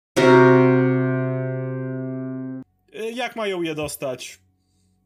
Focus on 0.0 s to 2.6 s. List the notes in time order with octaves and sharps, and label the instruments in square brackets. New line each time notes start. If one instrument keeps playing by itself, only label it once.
[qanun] C3 F#4 A#4